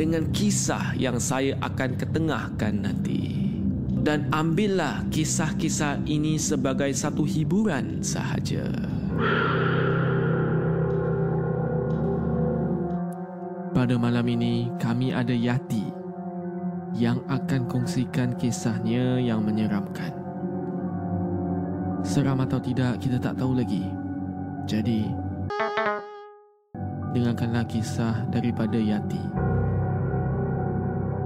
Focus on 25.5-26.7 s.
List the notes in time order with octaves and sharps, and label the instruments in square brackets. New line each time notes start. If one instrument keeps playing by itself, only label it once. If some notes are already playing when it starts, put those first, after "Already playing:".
Already playing: [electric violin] G#4
[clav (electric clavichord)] A3
A3
G#3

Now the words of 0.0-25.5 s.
dengan kisah yang saya akan ketengahkan nanti. Dan ambillah kisah-kisah ini sebagai satu hiburan sahaja. Pada malam ini, kami ada Yati yang akan kongsikan kisahnya yang menyeramkan. Seram atau tidak kita tak tahu lagi. Jadi,